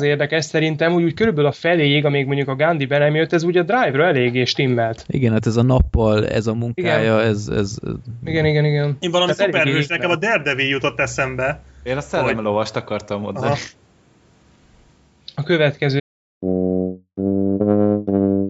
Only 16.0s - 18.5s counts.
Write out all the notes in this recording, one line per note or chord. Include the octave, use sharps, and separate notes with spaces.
F#2
G2
G#2
G2